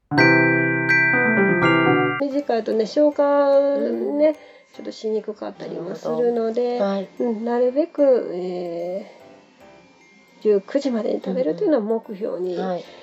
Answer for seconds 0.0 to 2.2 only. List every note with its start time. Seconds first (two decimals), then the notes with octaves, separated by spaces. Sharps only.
0.11 D3
0.17 C3 E3 G6 B6 D7
0.89 G6 B6 D7
1.13 B3
1.25 A3
1.37 G3
1.49 F3
1.62 C3 E3 D6 F6 C7 F7
1.86 B2 D3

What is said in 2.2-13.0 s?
短いとね消化んね、ちょっとしにくかったりもするので、はい。うん、なるべく、えー 19時までに食べるというのは目標にはい。